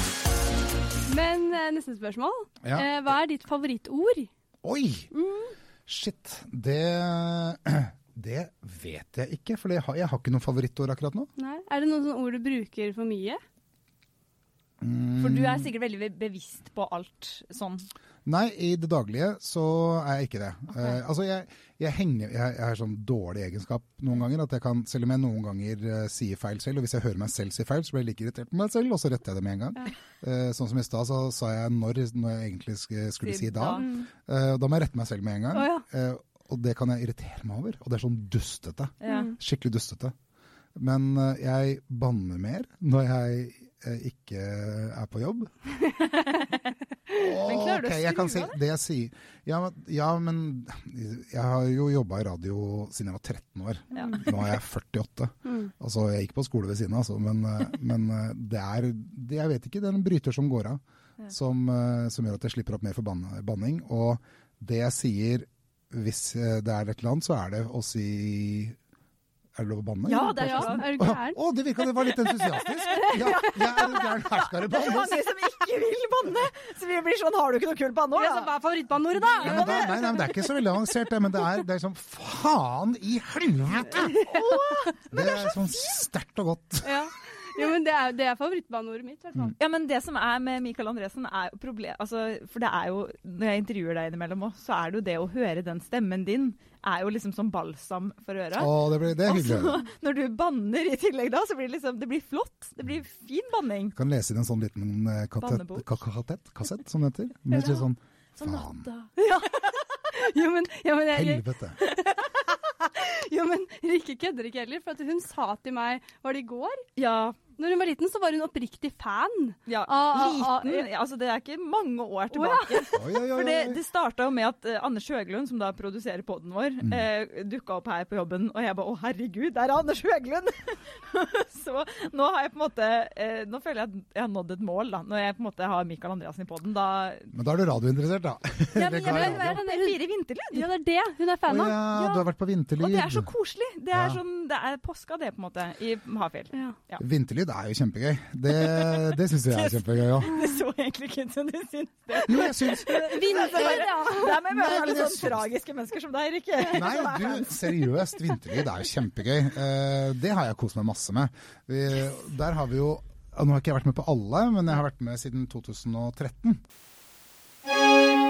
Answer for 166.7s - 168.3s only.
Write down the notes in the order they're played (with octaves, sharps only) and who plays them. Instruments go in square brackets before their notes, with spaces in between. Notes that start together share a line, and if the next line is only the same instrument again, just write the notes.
[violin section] C#4 G#4 G#5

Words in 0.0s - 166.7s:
Men eh, neste spørsmål. Ja. Eh, hva er ditt favorittord? Oi! Shit. Det Det vet jeg ikke, for jeg har, jeg har ikke noe favorittord akkurat nå. Nei. Er det noen sånne ord du bruker for mye? For du er sikkert veldig bevisst på alt sånn. Nei, i det daglige så er jeg ikke det. Eh, altså, jeg, jeg henger Jeg, jeg har sånn dårlig egenskap noen ganger at jeg kan, selv om jeg noen ganger uh, sier feil selv, og hvis jeg hører meg selv si feil, så blir jeg like irritert på meg selv, og så retter jeg det med en gang. Eh, sånn som i stad, så sa jeg når, når jeg egentlig skulle, Si da. da. Eh, da må jeg rette meg selv med en gang. Oh, ja. Eh, og det kan jeg irritere meg over. Og det er sånn dustete. Ja. Skikkelig dustete. Men jeg banner mer når jeg ikke er på jobb. Men Ok, jeg kan si det jeg sier. Ja, ja, men jeg har jo jobba i radio siden jeg var 13 år. Ja. Nå er jeg 48. Altså, jeg gikk på skole ved siden av, altså, men, eh, men eh, det er det, Jeg vet ikke, det er en bryter som går av, som, eh, som gjør at jeg slipper opp mer for banning. Og det jeg sier hvis eh, det er et eller annet, så er det å si Er det lov å banne? Ja, det er Ja, er du gæren? å, det virka det var litt entusiastisk. Ja, jeg er en her skal Det er banne. mange som ikke vil banne! Så vi blir sånn, har du ikke noe kult banneord? Ja, hva er favorittbanneordet, da? Ja, men da, nei, nei, men Det er ikke så veldig avansert, det, men det er, det er sånn Faen i helvete! Det er sånn sterkt og godt. Ja. Jo, men det er, det er favorittbaneordet mitt, i hvert fall. Ja, men det som er med Michael Andresen, er jo problem... Altså, for det er jo, når jeg intervjuer deg innimellom òg, så er det jo det å høre den stemmen din, er jo liksom som balsam for øra. Å, det, blir, det er hyggelig. så når du banner i tillegg da, så blir det liksom Det blir flott. Det blir fin banning. Du kan lese inn en sånn liten eh, katett, kassett, kassett, som det heter. Med litt sånn Faen. Ja. Jo, men, ja, men, jeg, Helvete. Jo, men Rikke kødder ikke heller, for hun sa til meg Var det i går? Ja. Når hun var liten, så var hun oppriktig fan. ja. Ah, ah, Altså, det er ikke mange år tilbake. Oh, oi. For det, det starta jo med at uh, Anders Høglund, som da produserer poden vår, Mm. Uh, dukka opp her på jobben, og jeg bare å herregud, der er Anders Høglund! så nå har jeg på en måte uh, Nå føler jeg at jeg har nådd et mål, da. Når jeg på en måte har Mikael Andreassen i poden, da Men da er du radiointeressert, da. Ja, men jeg jeg hva er fire P4 Vinterlyd! Ja, det er det hun er fan av. ja, Ja. du har vært på vinterlyd. Og det er så koselig! Det er Ja. sånn, det er påska det, på en måte, i Hafjell. Ja. Ja. Vinterlyd er jo kjempegøy. Det, det syns jeg er kjempegøy òg. Det så egentlig ikke ut som du syns det. Jo, jeg syns Vinterlyd, ja. Det er med men sånn syns- tragiske mennesker som deg, Rikke. Nei, du, seriøst. Vinterlyd er jo kjempegøy. Eh, det har jeg kost meg masse med. Der har vi jo Nå har ikke jeg vært med på alle, men jeg har vært med siden 2013.